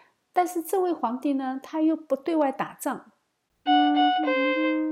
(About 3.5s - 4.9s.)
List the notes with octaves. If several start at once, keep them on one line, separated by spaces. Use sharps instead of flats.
D4 F#5
F#5
D#4
D4 C5
C#4
D4
D#4